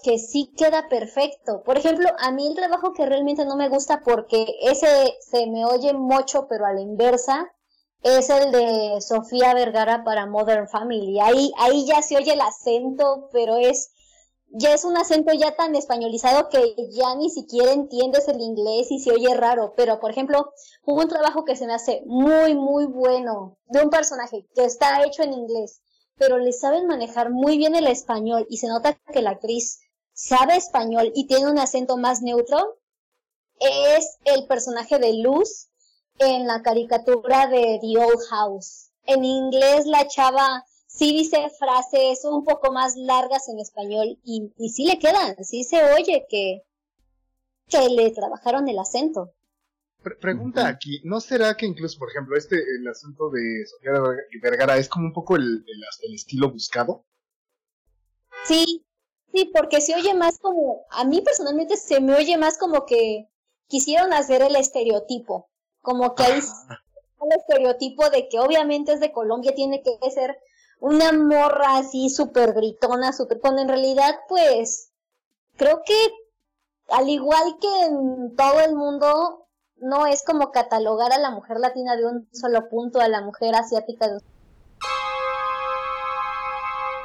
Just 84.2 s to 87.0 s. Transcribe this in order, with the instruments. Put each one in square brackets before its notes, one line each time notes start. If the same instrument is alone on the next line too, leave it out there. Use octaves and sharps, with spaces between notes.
[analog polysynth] C5 G#5 C6 C#6 D#6 E6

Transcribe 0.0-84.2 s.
que sí queda perfecto. Por ejemplo, a mí el trabajo que realmente no me gusta porque ese se me oye mucho, pero a la inversa, es el de Sofía Vergara para Modern Family. Ahí, ahí ya se oye el acento, pero es ya es un acento ya tan españolizado que ya ni siquiera entiendes el inglés y se oye raro. Pero, por ejemplo, hubo un trabajo que se me hace muy, muy bueno de un personaje que está hecho en inglés, pero le saben manejar muy bien el español y se nota que la actriz sabe español y tiene un acento más neutro. Es el personaje de Luz en la caricatura de The Old House. En inglés la chava sí dice frases un poco más largas en español y, y sí le quedan, sí se oye que, que le trabajaron el acento. pregunta aquí, ¿no será que incluso, por ejemplo, este, el asunto de Sofía Vergara es como un poco el, el, estilo buscado? Sí, sí, porque se oye más como, a mí personalmente se me oye más como que quisieron hacer el estereotipo, como que hay un estereotipo de que obviamente es de Colombia, tiene que ser una morra así súper gritona, súper... Cuando en realidad, pues, creo que al igual que en todo el mundo, no es como catalogar a la mujer latina de un solo punto, a la mujer asiática de un